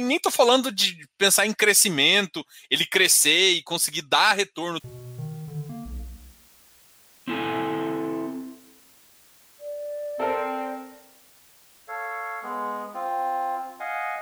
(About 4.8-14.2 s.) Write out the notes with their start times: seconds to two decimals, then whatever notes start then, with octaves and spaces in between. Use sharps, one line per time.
4.84 B2
5.18 D#3
5.48 D3
5.69 A#3
5.85 B1
7.28 C4 E4 A4 G#5
9.60 D5
10.20 C4 A4 A#4
11.88 A4 C#5 F5
12.43 G#3 B3
12.94 C4 F4
13.80 D#5 F5 F#5 G#5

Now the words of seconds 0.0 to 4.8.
nem tô falando de pensar em crescimento, ele crescer e conseguir dar retorno